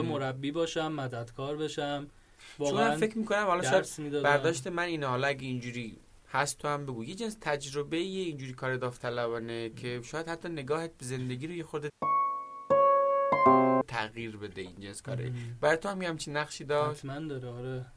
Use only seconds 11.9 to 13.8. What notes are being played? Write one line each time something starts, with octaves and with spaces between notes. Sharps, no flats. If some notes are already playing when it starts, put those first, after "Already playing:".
C#6
C#5
C6
C3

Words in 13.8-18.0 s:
تغییر بده این جنس کاره. برای تو هم یه همچین نقشی داشت؟ حتما داره آره.